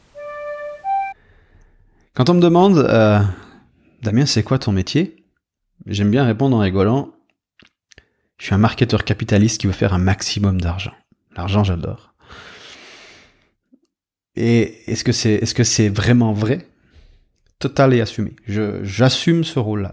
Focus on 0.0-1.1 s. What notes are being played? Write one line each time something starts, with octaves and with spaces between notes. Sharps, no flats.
D5
G5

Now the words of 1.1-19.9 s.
Quand on me demande, euh, Damien, c'est quoi ton métier? J'aime bien répondre en rigolant, je suis un marketeur capitaliste qui veut faire un maximum d'argent. L'argent, j'adore. Et est-ce que c'est est-ce que c'est vraiment vrai? Total et assumé. J'assume ce rôle-là.